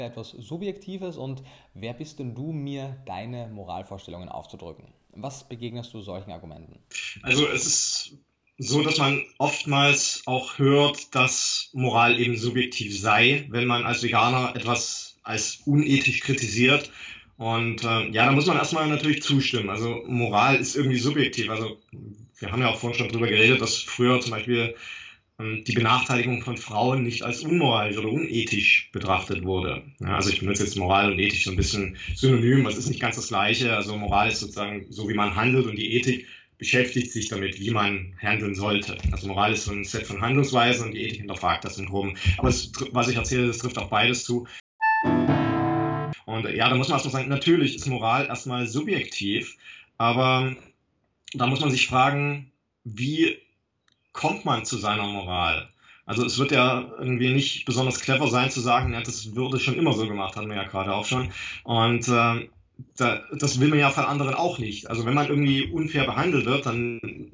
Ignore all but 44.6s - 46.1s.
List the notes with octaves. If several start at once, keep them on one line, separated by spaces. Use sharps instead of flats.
A5
G2 B2 E3 F4
A#1 F2 A2 D3 E4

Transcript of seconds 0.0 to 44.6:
wäre etwas Subjektives und wer bist denn du, mir deine Moralvorstellungen aufzudrücken? Was begegnest du solchen Argumenten? Also es ist so, dass man oftmals auch hört, dass Moral eben subjektiv sei, wenn man als Veganer etwas als unethisch kritisiert. Und äh, ja, da muss man erstmal natürlich zustimmen. Also Moral ist irgendwie subjektiv. Also wir haben ja auch vorhin schon drüber geredet, dass früher zum Beispiel die Benachteiligung von Frauen nicht als unmoralisch oder unethisch betrachtet wurde. Ja, also ich benutze jetzt Moral und Ethisch so ein bisschen synonym, das ist nicht ganz das Gleiche. Also Moral ist sozusagen so, wie man handelt und die Ethik beschäftigt sich damit, wie man handeln sollte. Also Moral ist so ein Set von Handlungsweisen und die Ethik hinterfragt das groben. Aber das, was ich erzähle, das trifft auch beides zu.